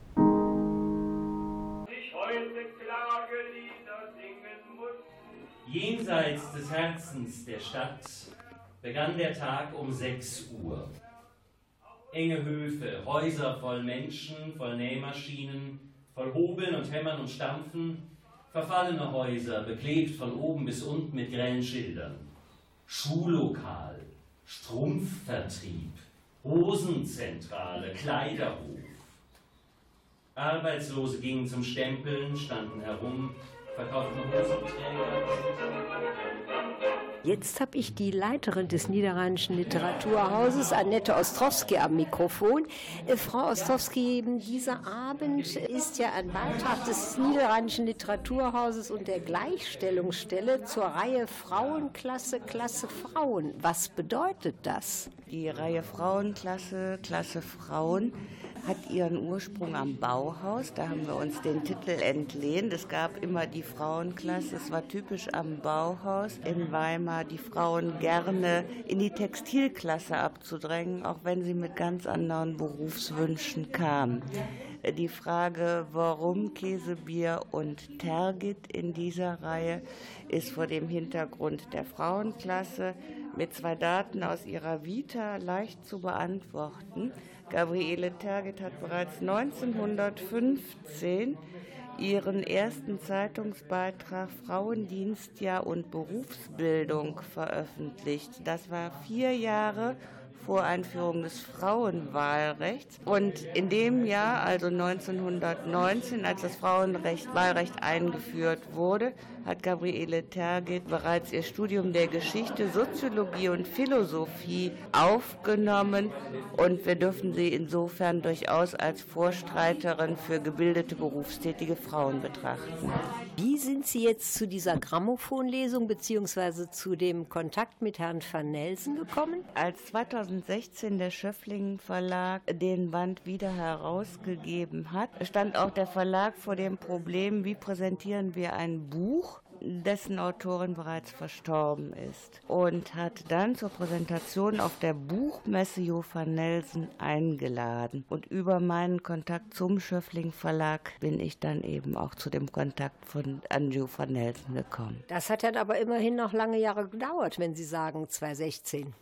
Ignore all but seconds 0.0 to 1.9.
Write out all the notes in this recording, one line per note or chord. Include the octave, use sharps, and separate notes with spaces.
D#3 G#3 D#4